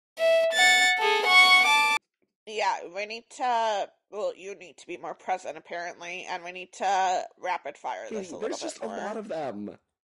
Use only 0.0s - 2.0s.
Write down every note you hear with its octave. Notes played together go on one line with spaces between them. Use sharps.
E5
F#5 A6
G#4 A4
F#5 C#6
A5 D6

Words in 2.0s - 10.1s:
Yeah, we need to. Well, you need to be more present, apparently, and we need to rapid fire this a little There's just more. a lot of them.